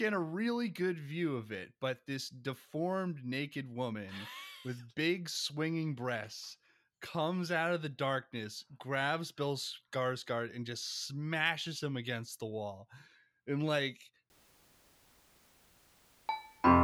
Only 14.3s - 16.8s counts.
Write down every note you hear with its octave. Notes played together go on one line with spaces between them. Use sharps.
A5
F2 C3 B5 C6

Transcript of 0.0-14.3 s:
get a really good view of it but this deformed naked woman with big swinging breasts comes out of the darkness grabs bill skarsgård and just smashes him against the wall and like